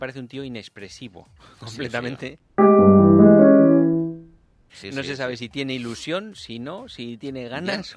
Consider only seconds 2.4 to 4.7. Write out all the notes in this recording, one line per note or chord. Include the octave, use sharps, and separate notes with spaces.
G#3 G4
G2
E3
G#3
C#4
E3